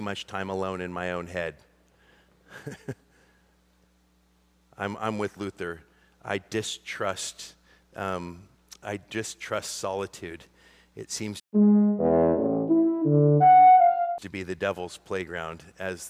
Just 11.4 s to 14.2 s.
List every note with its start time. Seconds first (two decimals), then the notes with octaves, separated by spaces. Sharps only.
11.54 G#3
11.99 E2
12.36 A1
12.69 E4
13.05 D3
13.41 F#5
13.79 F5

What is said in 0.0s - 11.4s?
much time alone in my own head. I'm, I'm with Luther. I distrust, um, I distrust solitude. It seems